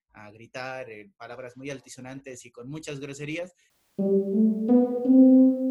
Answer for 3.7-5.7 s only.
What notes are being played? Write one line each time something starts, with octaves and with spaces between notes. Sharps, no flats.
G3
A3
B3
C4